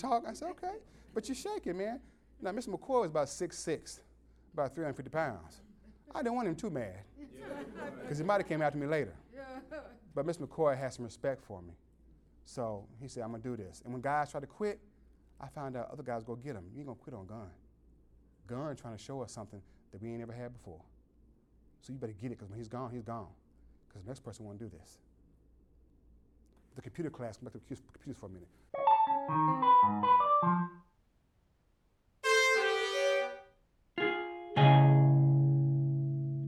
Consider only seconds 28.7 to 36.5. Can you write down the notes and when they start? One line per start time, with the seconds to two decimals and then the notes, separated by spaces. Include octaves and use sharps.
28.74 C#5
28.87 A5
29.07 C#4
29.28 D#3
29.48 C4
29.62 B4
29.83 G#2
30.03 B4
30.20 D5
30.42 F3
32.24 A4 C5
32.56 B3 G4
32.93 C#5
33.98 F4 G#4
34.56 A2 C#3 G#4 D#5 G#5